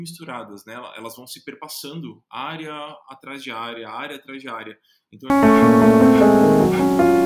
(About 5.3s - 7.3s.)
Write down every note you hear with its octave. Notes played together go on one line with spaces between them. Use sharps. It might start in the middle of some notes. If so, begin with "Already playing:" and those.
Already playing: C#4
A3
A#2
A3
C4
G#3
D#3
F#3
C#4
F4